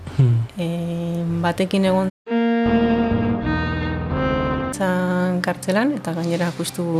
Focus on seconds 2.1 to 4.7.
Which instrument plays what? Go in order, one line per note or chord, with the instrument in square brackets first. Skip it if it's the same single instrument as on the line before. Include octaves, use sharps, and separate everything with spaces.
[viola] A#3
[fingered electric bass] D#1 A3
D1 G2 A#2
[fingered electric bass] B1 E2 [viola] D#4
[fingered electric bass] F1 D2 [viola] C4